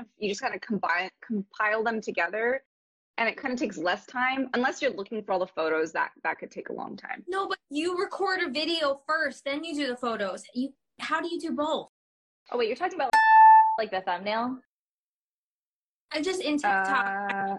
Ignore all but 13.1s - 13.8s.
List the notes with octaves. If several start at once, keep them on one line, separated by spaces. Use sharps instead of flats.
A5